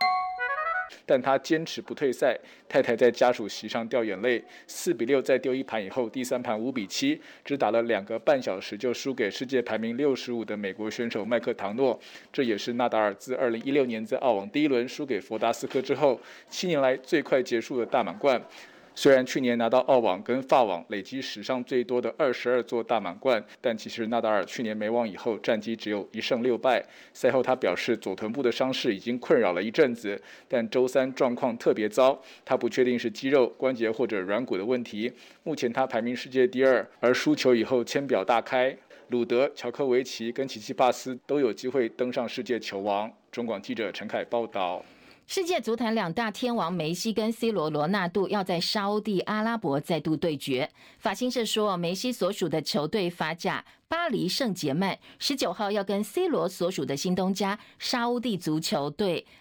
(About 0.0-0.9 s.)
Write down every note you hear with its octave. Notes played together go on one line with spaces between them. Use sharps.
F#5 C#6
B4
C#5
D#5
E5
F#5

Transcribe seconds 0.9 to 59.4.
但他坚持不退赛。太太在家属席上掉眼泪。四比六再丢一盘以后，第三盘五比七，只打了两个半小时就输给世界排名六十五的美国选手麦克唐诺。这也是纳达尔自二零一六年在澳网第一轮输给佛达斯科之后，七年来最快结束的大满贯。虽然去年拿到澳网跟法网累积史上最多的二十二座大满贯，但其实纳达尔去年美网以后战绩只有一胜六败。赛后他表示左臀部的伤势已经困扰了一阵子，但周三状况特别糟。他不确定是肌肉、关节或者软骨的问题。目前他排名世界第二，而输球以后签表大开，鲁德、乔科维奇跟奇奇帕斯都有机会登上世界球王。中广记者陈凯报道。世界足坛两大天王梅西跟 C 罗罗纳度要在沙地阿拉伯再度对决。法新社说，梅西所属的球队法甲巴黎圣杰曼十九号要跟 C 罗所属的新东家沙乌地足球队。